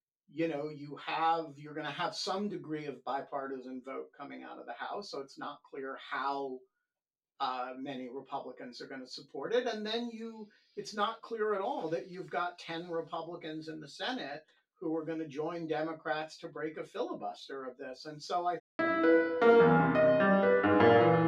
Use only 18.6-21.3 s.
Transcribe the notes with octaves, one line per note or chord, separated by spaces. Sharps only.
E4
B4
A#3
E2
C3
D#5
G3
B4
G#2
A#2
E3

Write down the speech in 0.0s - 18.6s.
you know you have you're going to have some degree of bipartisan vote coming out of the house so it's not clear how uh, many republicans are going to support it and then you it's not clear at all that you've got 10 republicans in the senate who are going to join democrats to break a filibuster of this and so i